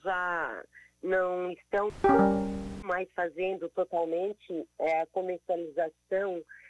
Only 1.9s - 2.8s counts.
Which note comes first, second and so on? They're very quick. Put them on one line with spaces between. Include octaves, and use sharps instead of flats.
G4 C#4 A#4 G3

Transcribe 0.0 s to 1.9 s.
já não estão